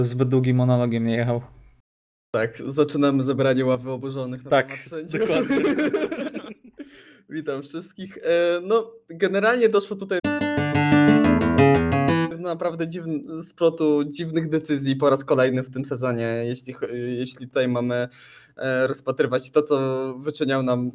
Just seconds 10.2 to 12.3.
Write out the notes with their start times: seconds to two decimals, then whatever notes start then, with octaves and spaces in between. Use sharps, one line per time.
10.24 D4
10.41 D4
10.57 D3
10.75 D3
10.92 D4
11.08 A3
11.24 E2
11.41 E2
11.58 C#3
11.75 E2
11.92 C#3
12.08 E3